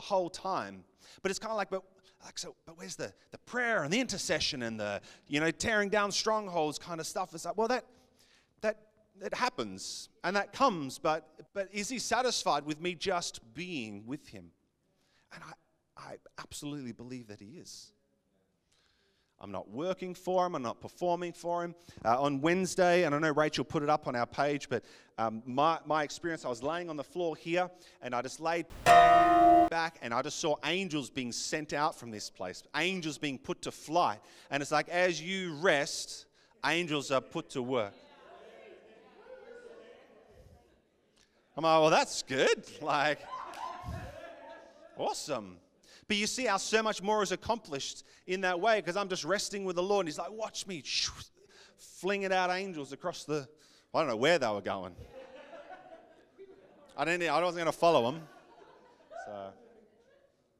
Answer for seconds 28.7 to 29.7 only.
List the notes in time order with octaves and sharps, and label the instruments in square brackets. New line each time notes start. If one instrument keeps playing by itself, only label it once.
[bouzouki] E3 F4 D#5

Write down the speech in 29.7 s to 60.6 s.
back and I just saw angels being sent out from this place, angels being put to flight. And it's like as you rest, angels are put to work. I'm like, well, that's good. Like, awesome. But you see how so much more is accomplished in that way because I'm just resting with the Lord. And He's like, watch me flinging out angels across the, I don't know where they were going. I didn't, I wasn't going to follow them. So.